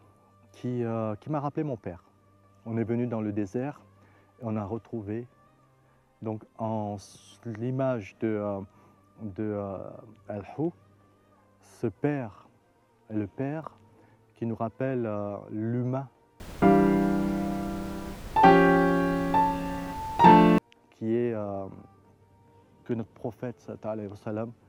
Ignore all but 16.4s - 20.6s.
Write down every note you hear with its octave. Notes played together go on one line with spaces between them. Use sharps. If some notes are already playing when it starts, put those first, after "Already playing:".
E3 G3 D4 G4 F5
A5
F3 C#4 G4 G5
A5
A#5
F3 A3 D4 A5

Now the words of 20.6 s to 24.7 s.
qui est que notre prophète sallam,